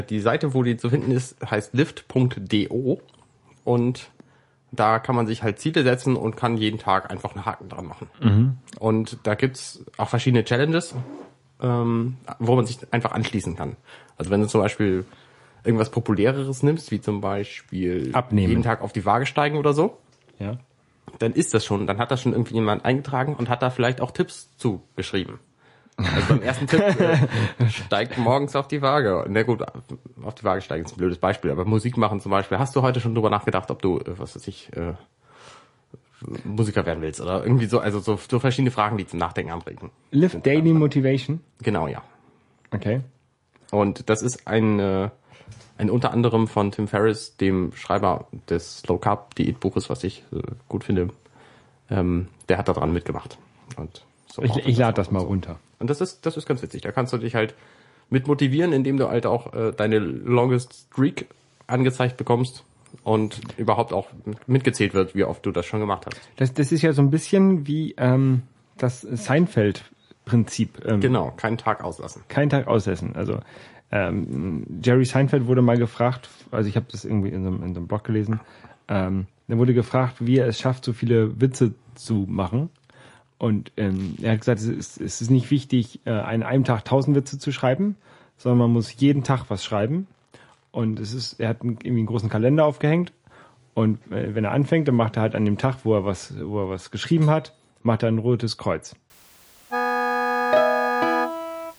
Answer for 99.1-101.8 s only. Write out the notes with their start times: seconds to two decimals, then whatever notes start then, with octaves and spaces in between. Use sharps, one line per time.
99.72 B3 G#5
100.53 D#5 E5
101.02 E4